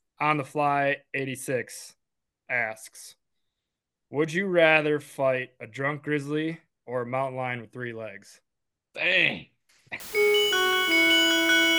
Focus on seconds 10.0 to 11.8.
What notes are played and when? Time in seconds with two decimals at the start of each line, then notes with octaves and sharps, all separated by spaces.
10.14 G#4 C#7
10.34 F#7
10.53 F#4 F#6
10.73 F#6
10.91 E4 C#7
11.10 F#7
11.31 F#6
11.49 F#6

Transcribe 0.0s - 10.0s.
on the fly, 86 asks, "Would you rather fight a drunk grizzly or a mountain lion with three legs?" Dang.